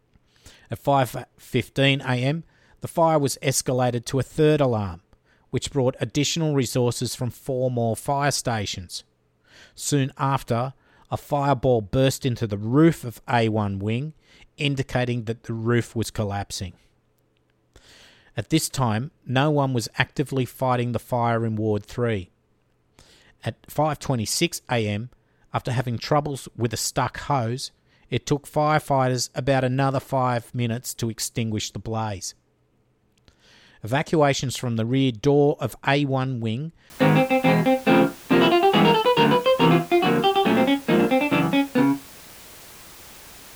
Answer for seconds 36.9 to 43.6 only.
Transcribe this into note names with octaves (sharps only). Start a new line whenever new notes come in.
G#2 D#3 G#3 B3 C4
C4
C4
E2 B2 G#3 C4
C4
C#3 F3 A3 C4
C3 F3 A#3 D4
E4
F4
G4
G2 E3 G#3 B3 G#4
A#4
A4
B4
F#2 D3 F#3 A3 A#4
B4
C5
E2 C3 E3 A#4
F4
F4
F2 D3 F#3 A#3 F#4
G4
G4
A#2 F#3 A3 C#4
C4
C#4
G#2 F3 A#3 D#4
D4
C4
D4
F#2 C#3 E3 D4
C#4
C#3 B3